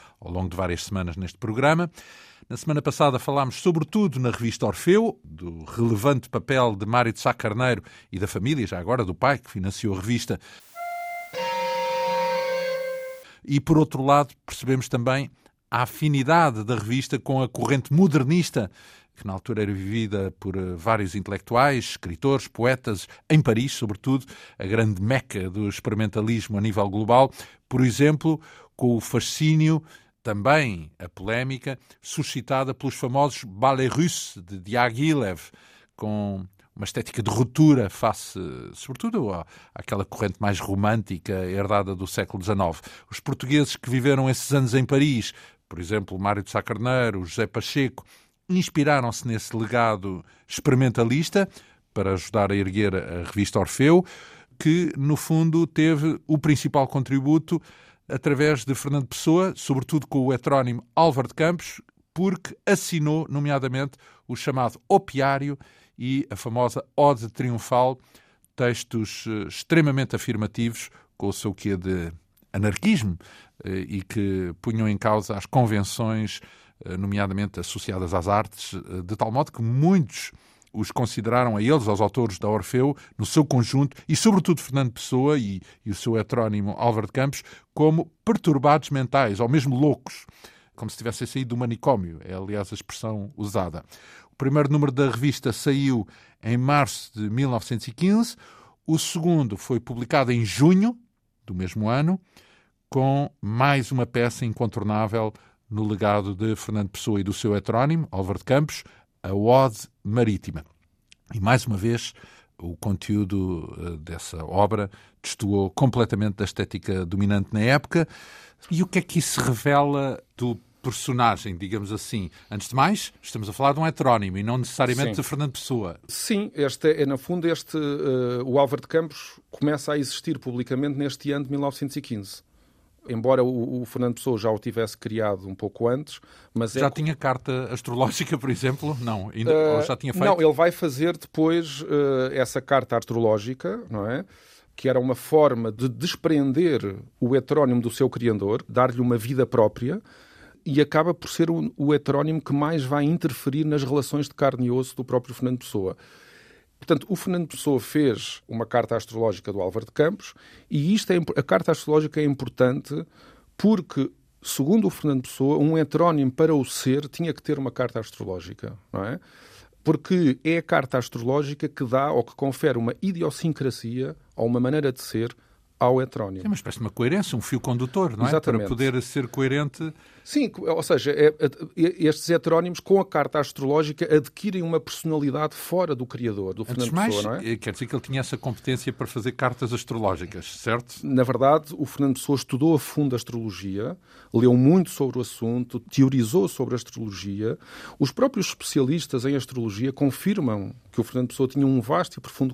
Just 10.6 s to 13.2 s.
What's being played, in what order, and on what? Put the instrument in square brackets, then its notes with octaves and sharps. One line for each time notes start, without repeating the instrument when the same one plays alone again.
[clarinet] F5
[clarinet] C5 [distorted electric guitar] C#5 A#5